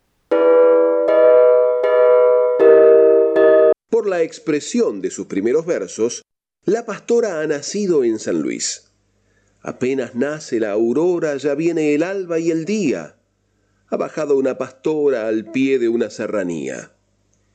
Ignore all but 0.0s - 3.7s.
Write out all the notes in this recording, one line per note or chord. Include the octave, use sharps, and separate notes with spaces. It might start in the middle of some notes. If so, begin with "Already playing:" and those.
E4 G#4 B4 D5
G#4 B4 D#5
G#4 B4 D#5
E4 G4 A#4 D#5
E4 G4 A#4 D#5